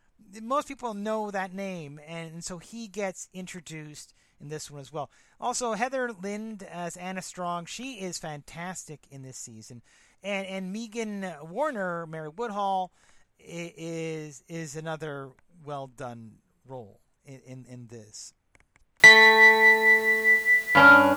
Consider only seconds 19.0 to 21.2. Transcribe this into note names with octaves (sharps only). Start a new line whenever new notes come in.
A3 B6
G2 C#4 D4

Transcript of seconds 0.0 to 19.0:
most people know that name, and so he gets introduced in this one as well. Also, Heather Lind as Anna Strong, she is fantastic in this season, and and Meegan Warner, Mary Woodhull, is is another well done role in in, in this.